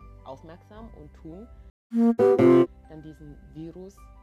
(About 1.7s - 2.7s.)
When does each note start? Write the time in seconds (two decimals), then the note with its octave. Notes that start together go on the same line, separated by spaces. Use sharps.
1.93 A#3
2.19 B3 G4
2.39 C3 F4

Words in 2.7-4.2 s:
dann diesen Virus